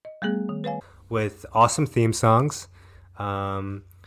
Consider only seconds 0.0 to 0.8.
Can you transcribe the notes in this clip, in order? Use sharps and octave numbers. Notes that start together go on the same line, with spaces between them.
D#5
G3 A3 B3 G#4
D#3
B4 C#5 F5 G#5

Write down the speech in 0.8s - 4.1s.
with awesome theme songs. Um,